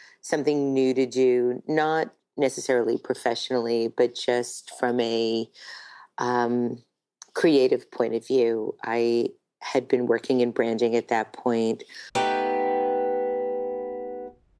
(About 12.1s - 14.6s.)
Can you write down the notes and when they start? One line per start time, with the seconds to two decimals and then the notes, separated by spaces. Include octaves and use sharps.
12.15 A3 B3 D#4 G4 B4 G5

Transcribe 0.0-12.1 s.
something new to do, not necessarily professionally, but just from a um, creative point of view. I had been working in branding at that point